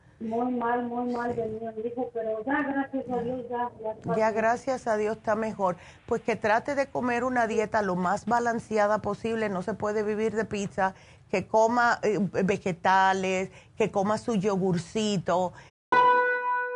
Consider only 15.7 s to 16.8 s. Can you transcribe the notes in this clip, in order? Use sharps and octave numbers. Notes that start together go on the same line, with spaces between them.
B4 B5